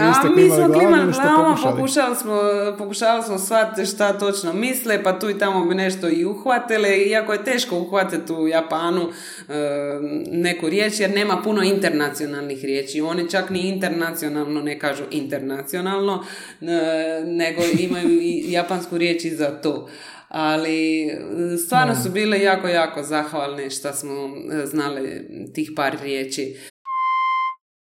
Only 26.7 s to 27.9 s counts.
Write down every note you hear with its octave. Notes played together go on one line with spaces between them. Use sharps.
C6